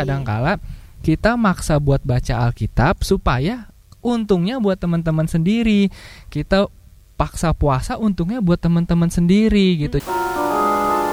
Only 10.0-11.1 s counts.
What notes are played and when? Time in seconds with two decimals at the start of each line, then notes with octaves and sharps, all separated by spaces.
10.07 F#3 F4
10.36 D4 B4
10.49 G#3 G#4
10.88 F4 A4 A5 C6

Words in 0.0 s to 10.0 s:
kadang-kala kita maksa buat baca Alkitab supaya untungnya buat teman-teman sendiri. Kita paksa puasa untungnya buat teman-teman sendiri gitu.